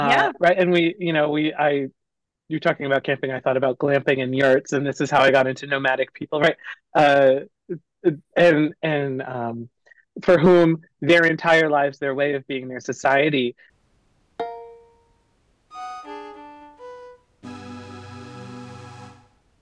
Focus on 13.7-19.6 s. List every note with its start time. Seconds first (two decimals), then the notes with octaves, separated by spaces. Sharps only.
14.40 A#4 F5
15.71 F#5 D#6
16.05 D4 G#4
16.34 D4
16.79 B4
17.43 G2 B2 B3 G#5 E6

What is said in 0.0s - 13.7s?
uh, yeah. Uh, right. And we, you know, we, I, you're talking about camping. I thought about glamping and yurts, and this is how I got into nomadic people, right? Uh, and and um, for whom their entire lives, their way of being, their society